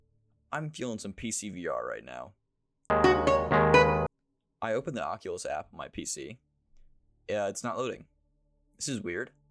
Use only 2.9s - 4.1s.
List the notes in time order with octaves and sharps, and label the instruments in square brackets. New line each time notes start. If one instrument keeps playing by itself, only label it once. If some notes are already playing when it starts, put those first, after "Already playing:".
Already playing: [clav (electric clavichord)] D#2 D#3 G#3
[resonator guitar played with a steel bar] F#4
C#5
[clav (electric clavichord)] D#2 D#3 G#3
[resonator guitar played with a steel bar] B4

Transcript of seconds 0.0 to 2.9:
I'm feeling some PC VR right now.